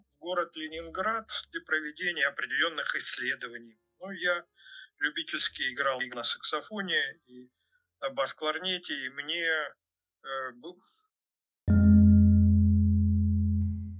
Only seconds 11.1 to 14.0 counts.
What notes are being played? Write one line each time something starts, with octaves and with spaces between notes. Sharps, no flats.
F2 G#3